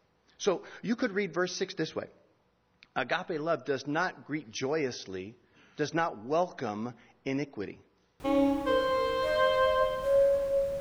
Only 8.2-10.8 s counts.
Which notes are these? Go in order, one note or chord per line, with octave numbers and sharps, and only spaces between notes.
C#4 D#4
A#4 C5
D#5
C#5